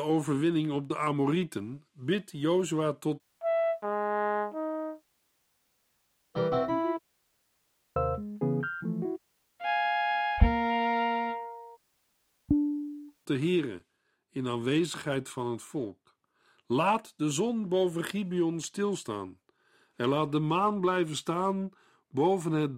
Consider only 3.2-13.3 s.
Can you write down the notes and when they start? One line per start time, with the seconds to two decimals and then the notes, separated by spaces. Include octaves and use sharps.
3.43 E5
3.83 G#3
4.54 D#4
6.35 E3 G3 A#4 B4
6.52 C4 E4 F#4
6.68 C#4 E4 B5
6.83 F4
7.96 D#2 C3 A#4 C5 F5 E6
8.18 G#3
8.41 C#3 E3 B3 G#4
8.63 F6 G6
8.83 E3 F3 A3
9.02 E4 F#4
9.62 F5 G#5
10.41 A#3 A#4 F5
12.51 D4